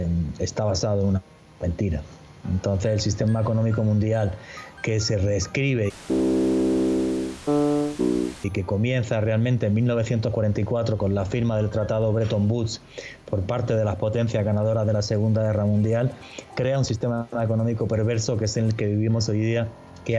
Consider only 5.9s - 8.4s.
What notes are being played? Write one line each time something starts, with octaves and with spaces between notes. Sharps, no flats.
C2
D3
B1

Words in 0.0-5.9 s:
Em, está basado en una mentira. Entonces el sistema económico mundial que se reescribe